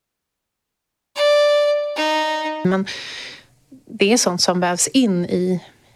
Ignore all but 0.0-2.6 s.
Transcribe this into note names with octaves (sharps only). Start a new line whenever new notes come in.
D5
D#4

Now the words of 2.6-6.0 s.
Men det är sånt som vävs in i,